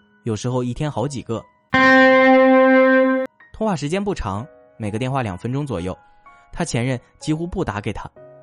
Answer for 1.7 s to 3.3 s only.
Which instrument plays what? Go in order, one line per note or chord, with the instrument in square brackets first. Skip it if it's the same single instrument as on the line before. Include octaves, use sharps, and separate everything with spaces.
[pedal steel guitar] C4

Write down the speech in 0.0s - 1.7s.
有时候一天好几个，